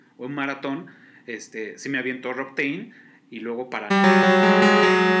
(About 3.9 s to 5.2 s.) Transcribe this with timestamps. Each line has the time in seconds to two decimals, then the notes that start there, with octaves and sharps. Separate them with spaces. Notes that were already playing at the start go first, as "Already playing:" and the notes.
Already playing: G3
4.04 F#3
4.23 F#3
4.43 G#3
4.62 G#3
4.83 F#3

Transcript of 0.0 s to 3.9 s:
un maratón, este, si me aviento Roctane y luego para